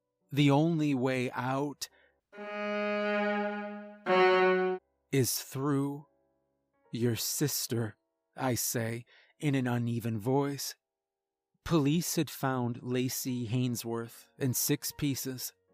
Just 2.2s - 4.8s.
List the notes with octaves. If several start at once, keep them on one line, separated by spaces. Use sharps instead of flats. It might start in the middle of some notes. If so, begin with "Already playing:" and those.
G#3
F#3